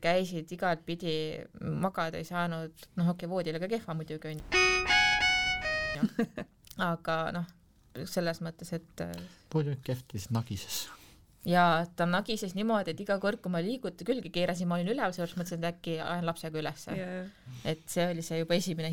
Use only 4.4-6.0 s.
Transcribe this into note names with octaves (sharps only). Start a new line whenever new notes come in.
F#4 D#6
F#5 G#5
F#5
D#5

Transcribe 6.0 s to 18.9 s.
ju, aga noh, selles mõttes, et voodi on kehv, ta lihtsalt nagises. Ja ta nagises niimoodi, et iga kord, kui ma liiguti külge keerasin, ma olin üleval, seejuures mõtlesin, et äkki ajan lapsega ülesse. Yeah.. et see oli see juba esimene